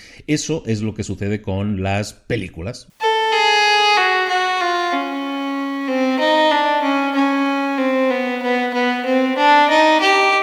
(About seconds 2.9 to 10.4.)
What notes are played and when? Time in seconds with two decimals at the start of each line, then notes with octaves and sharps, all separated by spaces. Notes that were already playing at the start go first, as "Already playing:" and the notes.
3.01 A4
3.33 G#4
3.97 F#4
4.29 F#4
4.61 F4
4.92 C#4
5.88 C4
6.19 D#4
6.51 D4
6.82 C#4
7.15 C#4
7.78 C4
8.10 B3
8.43 B3
8.74 B3
9.06 C4
9.37 D4
9.70 D#4
10.01 G4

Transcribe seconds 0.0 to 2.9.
Eso es lo que sucede con las películas.